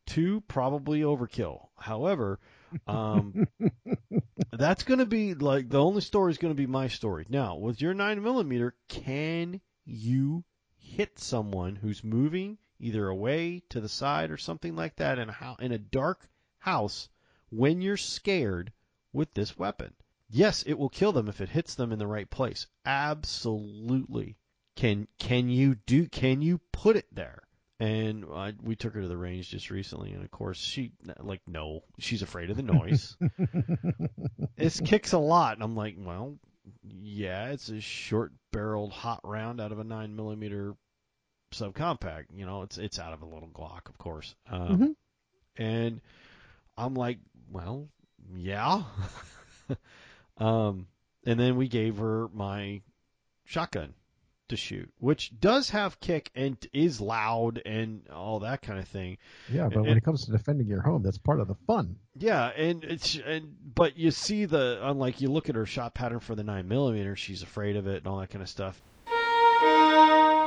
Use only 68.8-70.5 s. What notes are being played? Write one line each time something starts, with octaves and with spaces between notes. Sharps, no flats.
A#4
D#4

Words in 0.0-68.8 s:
Two, probably overkill. However, um, that's going to be like the only story is going to be my story. Now, with your nine millimeter, can you hit someone who's moving either away to the side or something like that in a in a dark house when you're scared with this weapon? Yes, it will kill them if it hits them in the right place. Absolutely. Can can you do? Can you put it there? and I, we took her to the range just recently, and of course she like no, she's afraid of the noise. this kicks a lot, and I'm like, well, yeah, it's a short-barreled hot round out of a nine millimeter subcompact. You know, it's it's out of a little Glock, of course. Um, Mhm. And I'm like, well, yeah. um, and then we gave her my shotgun to shoot, which does have kick and is loud and all that kind of thing. Yeah, but when it comes to defending your home, that's part of the fun. Yeah, and it's and but you see the unlike you look at her shot pattern for the nine millimeter, she's afraid of it and all that kind of stuff.